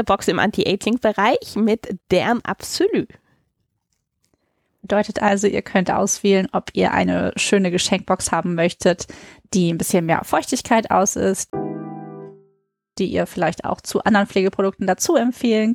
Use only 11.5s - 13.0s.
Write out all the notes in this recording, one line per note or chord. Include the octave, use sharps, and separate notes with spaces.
D#3 G#3 B3 E4 G4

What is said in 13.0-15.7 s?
die ihr vielleicht auch zu anderen Pflegeprodukten dazu empfehlen